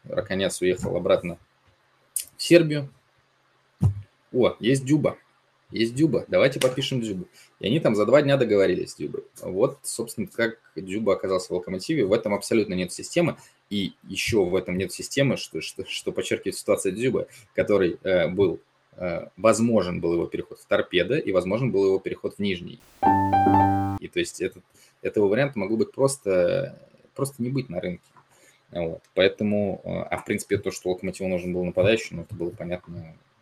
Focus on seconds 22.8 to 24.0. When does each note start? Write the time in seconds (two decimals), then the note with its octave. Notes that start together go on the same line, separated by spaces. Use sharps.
23.03 G5
23.06 G2 A5
23.33 G5
23.46 G2
23.54 A5
23.60 G5